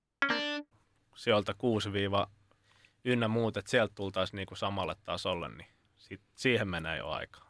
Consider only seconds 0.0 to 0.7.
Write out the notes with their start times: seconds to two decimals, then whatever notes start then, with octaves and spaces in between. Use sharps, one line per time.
0.22 C#4
0.30 A#3 C4 D4